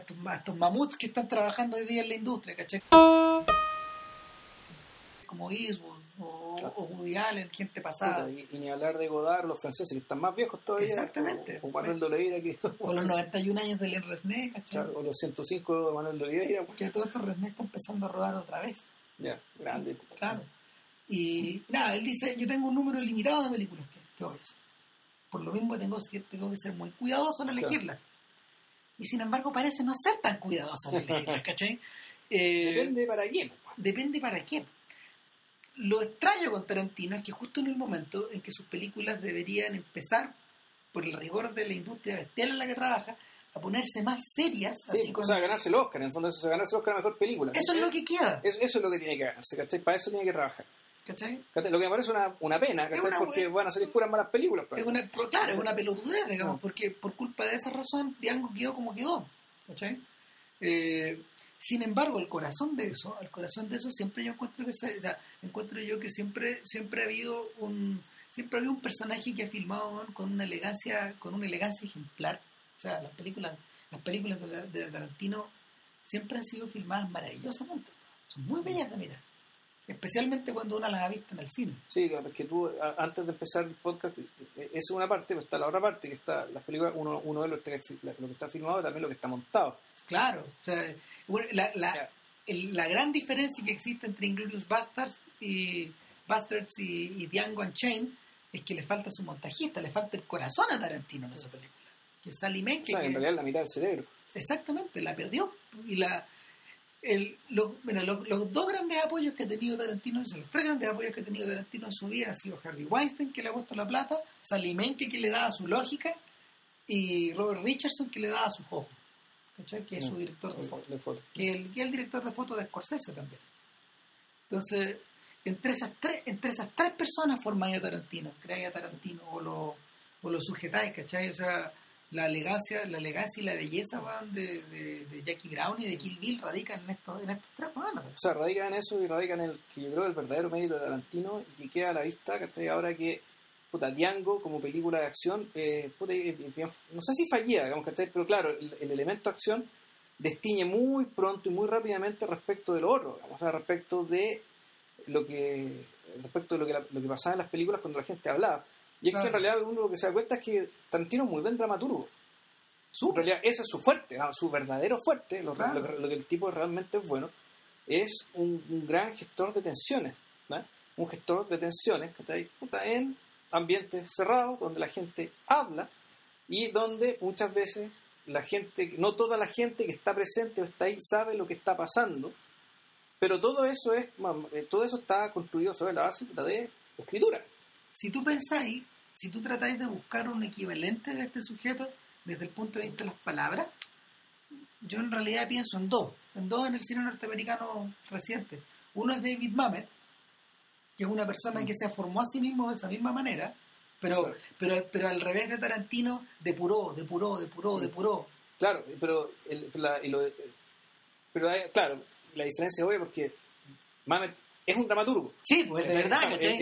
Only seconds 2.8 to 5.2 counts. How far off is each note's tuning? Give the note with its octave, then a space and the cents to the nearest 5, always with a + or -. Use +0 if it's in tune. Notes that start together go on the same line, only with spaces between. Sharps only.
E4 -30
D#5 -5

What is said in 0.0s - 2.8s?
Estos, a estos mamuts que están trabajando hoy día en la industria, ¿cachai?